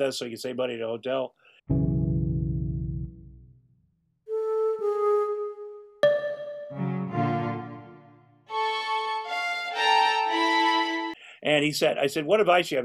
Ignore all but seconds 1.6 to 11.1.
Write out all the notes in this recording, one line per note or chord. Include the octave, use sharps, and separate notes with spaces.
B1 F#2 C#3 E3
A4
G#4
D5
C#3 F#3
A#2 D3 F4
A4 C#6
F5
A4 G5 A5 A#5
E4 A4 B5